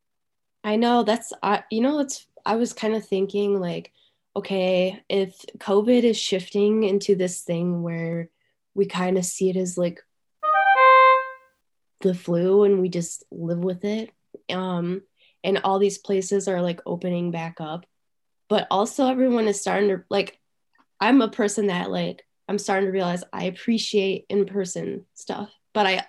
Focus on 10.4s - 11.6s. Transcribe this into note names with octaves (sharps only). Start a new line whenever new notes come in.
D#5
G5
G5
C5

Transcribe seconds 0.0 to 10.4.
I know that's I you know it's I was kind of thinking like okay if COVID is shifting into this thing where we kind of see it as like